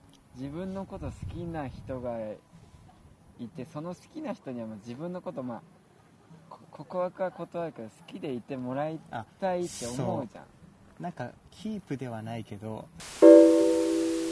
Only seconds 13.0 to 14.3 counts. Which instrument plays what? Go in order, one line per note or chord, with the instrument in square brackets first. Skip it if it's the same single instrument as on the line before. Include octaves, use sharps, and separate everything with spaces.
[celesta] E4 G4 B4 D5